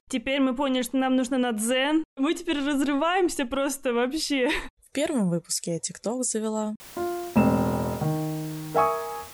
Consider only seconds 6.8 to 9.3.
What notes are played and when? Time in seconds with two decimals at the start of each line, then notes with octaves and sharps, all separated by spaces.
6.97 F4
7.36 E1 A1 C4 E7
8.01 D#3
8.74 A#4 E5 G#5 C#6 D#6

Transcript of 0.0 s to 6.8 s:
Теперь мы поняли, что нам нужно на Дзен. Мы теперь разрываемся просто вообще. В первом выпуске я ТикТок завела.